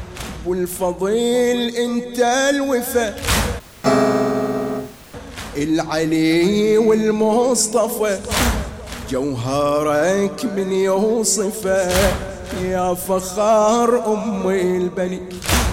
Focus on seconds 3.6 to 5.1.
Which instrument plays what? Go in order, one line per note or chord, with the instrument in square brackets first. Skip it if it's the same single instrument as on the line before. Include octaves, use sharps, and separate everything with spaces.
[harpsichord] B1 G#2 C3 E4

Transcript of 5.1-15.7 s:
العلي والمصطفى جوهرك من يوصفه. يا فخار أم البني